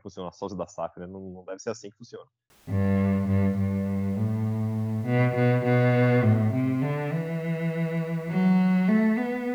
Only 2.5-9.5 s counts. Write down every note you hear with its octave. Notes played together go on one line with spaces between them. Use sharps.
G2
G2
G2
A2
B2
B2
B2
A2
C3
D3
E3
F#3
A3
B3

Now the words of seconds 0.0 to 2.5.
funciona, sócio da SAF, né? Não, não, deve ser assim que funciona.